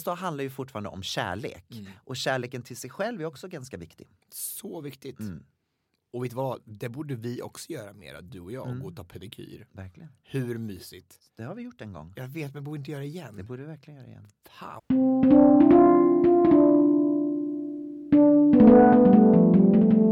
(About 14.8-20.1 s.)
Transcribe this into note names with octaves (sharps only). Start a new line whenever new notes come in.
C4
C4
D4
E4
F4
F4
E4
D4
D4
B3
A3
B3
B3
G3
A3
F3
G3
A3
G3
A3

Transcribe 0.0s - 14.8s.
dag handlar ju fortfarande om kärlek. Mm. Och kärleken till sig själv är också ganska viktig. Så viktigt. Mm. Och vet du vad, det borde vi också göra mer, du och jag, Mm. gå och ta pedikyr. Verkligen. Hur mysigt? Det har vi gjort en gång. Jag vet, men borde inte göra det igen. Det borde vi verkligen göra igen. Fan